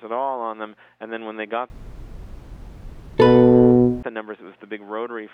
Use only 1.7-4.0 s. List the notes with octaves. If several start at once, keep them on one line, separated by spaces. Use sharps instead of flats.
B2 A4 B4